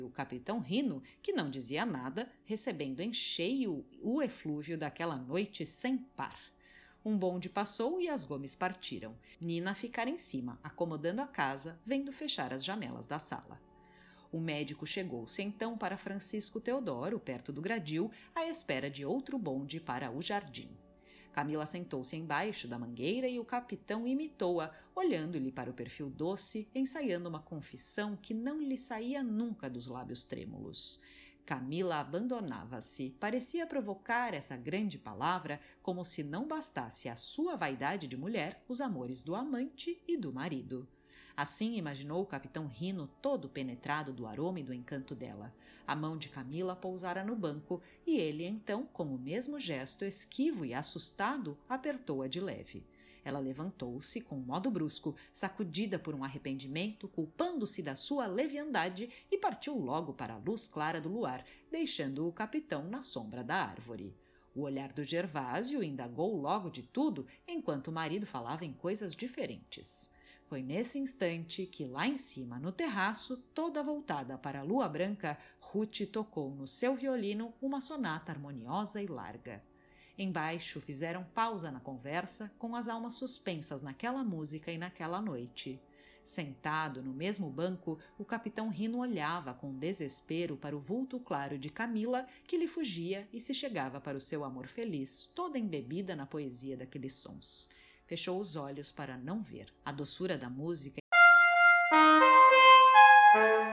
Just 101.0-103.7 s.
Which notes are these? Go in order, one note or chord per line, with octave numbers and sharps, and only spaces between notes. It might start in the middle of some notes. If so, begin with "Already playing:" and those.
F5
F5
D#4
C5
C5
G#5
A3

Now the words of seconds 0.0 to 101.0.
o capitão Rino, que não dizia nada, recebendo em cheio o eflúvio daquela noite sem par. Um bonde passou e as Gomes partiram. Nina ficara em cima, acomodando a casa, vendo fechar as janelas da sala. O médico chegou-se então para Francisco Teodoro, perto do gradil, à espera de outro bonde para o jardim. Camila sentou-se embaixo da mangueira e o capitão imitou-a, olhando-lhe para o perfil doce, ensaiando uma confissão que não lhe saía nunca dos lábios trêmulos. Camila abandonava-se. Parecia provocar essa grande palavra como se não bastasse à sua vaidade de mulher os amores do amante e do marido. Assim imaginou o capitão Rino todo penetrado do aroma e do encanto dela. A mão de Camila pousara no banco e ele então, com o mesmo gesto esquivo e assustado, apertou-a de leve. Ela levantou-se com um modo brusco, sacudida por um arrependimento, culpando-se da sua leviandade e partiu logo para a luz clara do luar, deixando o capitão na sombra da árvore. O olhar do Gervásio indagou logo de tudo, enquanto o marido falava em coisas diferentes. Foi nesse instante que, lá em cima, no terraço, toda voltada para a lua branca, Ruth tocou no seu violino uma sonata harmoniosa e larga. Embaixo fizeram pausa na conversa, com as almas suspensas naquela música e naquela noite. Sentado no mesmo banco, o capitão Rino olhava com desespero para o vulto claro de Camila, que lhe fugia e se chegava para o seu amor feliz, toda embebida na poesia daqueles sons fechou os olhos para não ver. A doçura da música